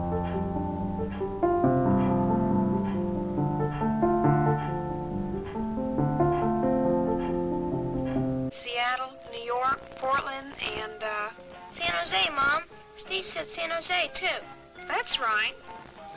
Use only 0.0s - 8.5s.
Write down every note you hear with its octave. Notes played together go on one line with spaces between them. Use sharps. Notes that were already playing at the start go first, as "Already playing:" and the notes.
Already playing: F2
A4
G3
D4
G2
A4
G3
F4
C3
G2
F3
A3
G2
G4
F3
D4
D3
A4
A3
F4
D3
A4
F3
D4
G2
G4
A3
C4
D3
F4
A3
C4
F3
A4
F3
D4
C3
C4
C3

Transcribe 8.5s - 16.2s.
Seattle, New York, Portland, and, uh... San Jose, Mom. Steve said San Jose, too. That's right.